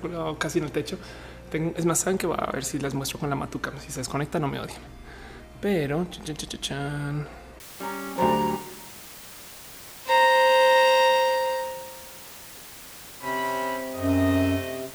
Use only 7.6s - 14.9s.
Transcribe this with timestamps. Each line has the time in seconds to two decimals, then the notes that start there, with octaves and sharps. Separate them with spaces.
7.80 G3 C#4 A#5
8.18 D2 F#3 G3 D4 F#4 G4 C5 A#5
10.06 C5 A#5
13.22 C3 C4 C#4 B5
13.96 F#2 A3 C4 D#5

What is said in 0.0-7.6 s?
colgado casi en el techo. Es más, saben que va a ver si les muestro con la matuca. Si se desconecta, no me odian. Pero chan, chan, chan,